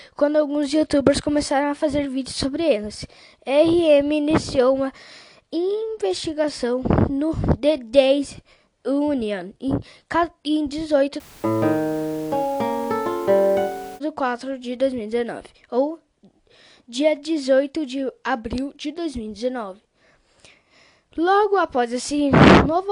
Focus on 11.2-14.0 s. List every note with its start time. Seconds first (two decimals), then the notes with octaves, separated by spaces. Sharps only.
11.44 A2
11.62 D#3
12.32 C#4
12.60 A#3
12.90 A4
13.06 F4
13.27 G3
13.57 F#5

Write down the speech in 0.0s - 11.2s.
quando alguns youtubers começaram a fazer vídeos sobre eles. RM iniciou uma investigação no The Days Union em 18